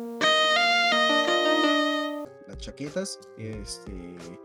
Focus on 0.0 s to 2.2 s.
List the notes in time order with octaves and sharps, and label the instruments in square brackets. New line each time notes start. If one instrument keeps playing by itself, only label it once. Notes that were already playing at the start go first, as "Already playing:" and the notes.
Already playing: [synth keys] A#3
[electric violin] D#5
F5
[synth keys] A#3 [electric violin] D#5
[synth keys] D4
[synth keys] F4 [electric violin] D#5
[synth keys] D#4
D4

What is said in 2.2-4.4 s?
las chaquetas, este,